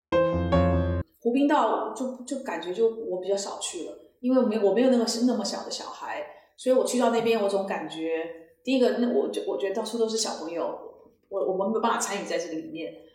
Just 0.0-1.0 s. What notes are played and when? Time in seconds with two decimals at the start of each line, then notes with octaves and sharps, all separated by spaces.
0.12 E3 C5
0.32 F2
0.52 F2 C#5
0.72 F2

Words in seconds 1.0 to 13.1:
湖滨道就就感觉就我比较少去了，因为我没我没有那个是那么小的小孩，所以我去到那边，我总感觉第一个，那我就我觉得到处都是小朋友，我我们没有办法参与在这个里面。